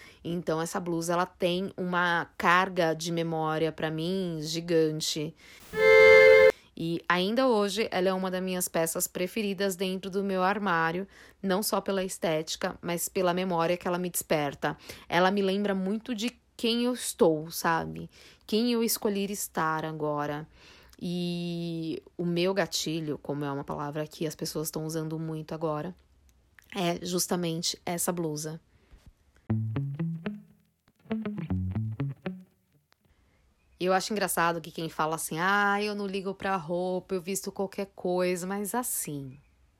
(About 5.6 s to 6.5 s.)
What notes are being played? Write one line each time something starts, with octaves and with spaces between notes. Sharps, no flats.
A4 C5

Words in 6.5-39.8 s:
E ainda hoje ela é uma das minhas peças preferidas dentro do meu armário, não só pela estética, mas pela memória que ela me desperta. Ela me lembra muito de quem eu estou, sabe? Quem eu escolhi estar agora. E o meu gatilho, como é uma palavra que as pessoas estão usando muito agora, é justamente essa blusa. Eu acho engraçado que quem fala assim, ah, eu não ligo pra roupa, eu visto qualquer coisa, mas assim,